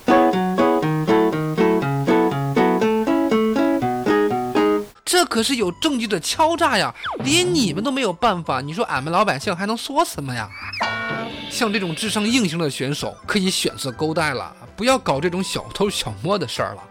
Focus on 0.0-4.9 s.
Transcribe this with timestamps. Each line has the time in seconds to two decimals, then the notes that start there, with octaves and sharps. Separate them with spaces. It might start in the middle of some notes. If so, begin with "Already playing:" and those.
0.08 B3 E4 G#4 C#5
0.33 F#3
0.58 B3 E4 G#4 C#5
0.82 D#3
1.08 F#3 A3 E4 A4
1.32 D#3
1.58 F#3 A3 E4 A4
1.82 C#3
2.07 F#3 B3 E4 A4
2.31 C#3
2.56 F#3 B3 E4 A4
2.81 A3
3.07 C#4 E4
3.31 A3
3.56 C#4 E4
3.82 B2
4.06 G#3 D#4 G#4
4.30 B2
4.55 G#3 D#4 G#4